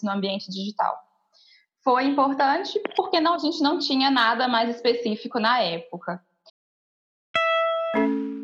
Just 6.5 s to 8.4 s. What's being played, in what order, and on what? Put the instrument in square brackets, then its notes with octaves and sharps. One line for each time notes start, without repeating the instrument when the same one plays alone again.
[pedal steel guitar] E5
[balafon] A3 C#4 A4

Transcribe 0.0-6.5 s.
no ambiente digital. Foi importante porque não, a gente não tinha nada mais específico na época.